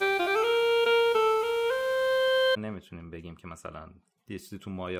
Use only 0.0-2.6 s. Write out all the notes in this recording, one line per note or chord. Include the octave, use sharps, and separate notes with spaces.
G4
F4
G4
A4
A#4
A#4
A4
A#4
C5